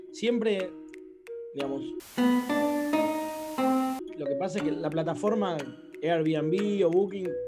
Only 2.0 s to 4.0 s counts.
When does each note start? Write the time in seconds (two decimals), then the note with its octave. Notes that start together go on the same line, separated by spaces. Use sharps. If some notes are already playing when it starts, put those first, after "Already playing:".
2.18 B3
2.49 D4
2.93 D#4
3.58 C4